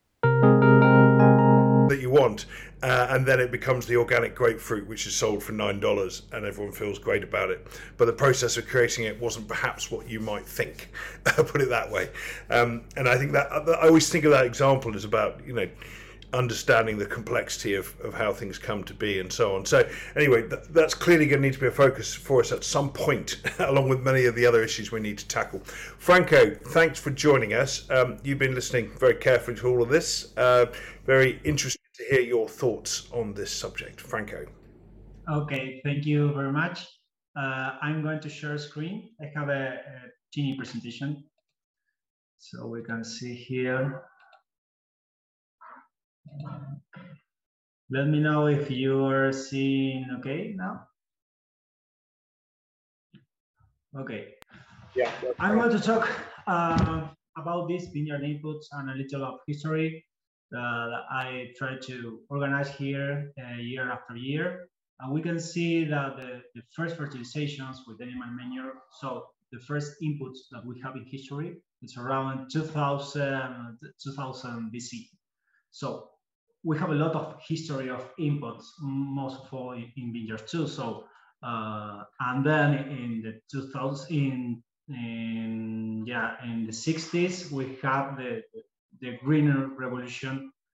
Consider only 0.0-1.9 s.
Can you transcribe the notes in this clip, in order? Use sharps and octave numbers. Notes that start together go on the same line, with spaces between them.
C3 A#4
G#3 C4 G#4
C3 A#4
G#3 C4 A#4
C3
G#3 C4 G#5
C3 A#5
G#3 C4